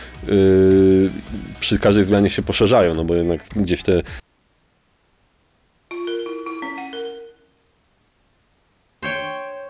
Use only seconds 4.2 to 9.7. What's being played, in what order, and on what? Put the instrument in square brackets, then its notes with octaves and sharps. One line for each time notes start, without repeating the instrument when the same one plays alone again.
[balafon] F4
A#4
E4
E4
C#4
F#5
A#4
[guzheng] C5 C#5 G5